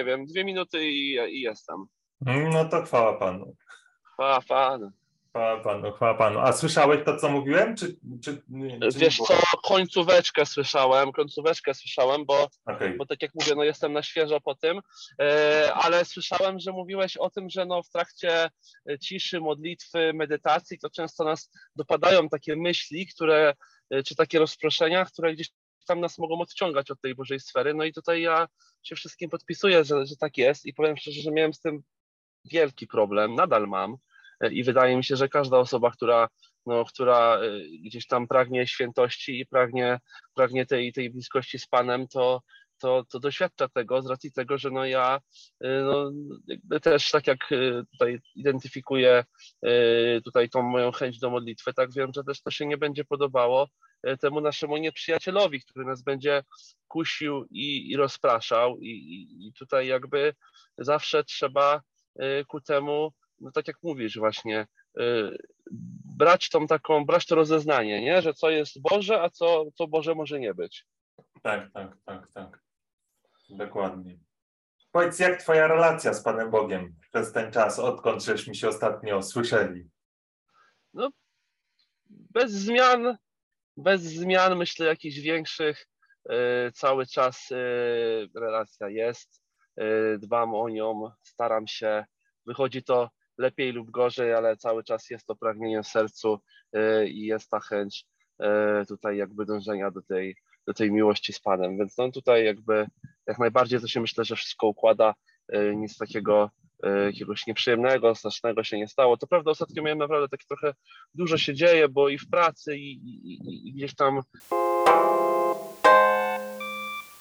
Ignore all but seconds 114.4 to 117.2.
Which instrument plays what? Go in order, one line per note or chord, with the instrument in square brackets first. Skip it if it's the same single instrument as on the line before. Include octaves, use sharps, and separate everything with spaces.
[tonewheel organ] F4 G#4 C5
[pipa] E3 G3 G#3
[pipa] G#3 C5 [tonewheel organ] F#5 A5
[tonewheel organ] D6